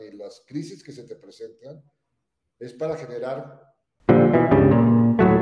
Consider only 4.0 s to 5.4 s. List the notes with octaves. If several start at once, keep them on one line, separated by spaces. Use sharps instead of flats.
A#2 D3 F3 G3
B2 E3
C#2 G2 C#3 G3
A#2
D#1 A2 F#3 A3